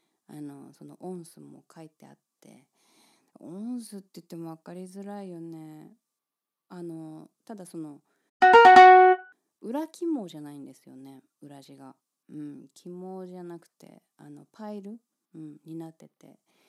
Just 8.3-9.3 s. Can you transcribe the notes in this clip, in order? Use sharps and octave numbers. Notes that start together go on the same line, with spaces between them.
F#4
A#4
F#4
F#4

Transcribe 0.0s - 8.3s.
あのそのオンスも書いてあってオンスって言っても分かりづらいよね。あのただその